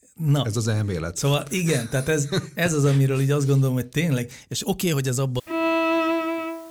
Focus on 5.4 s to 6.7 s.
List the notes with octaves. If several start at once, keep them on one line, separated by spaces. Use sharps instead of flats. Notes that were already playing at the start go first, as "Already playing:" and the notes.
E4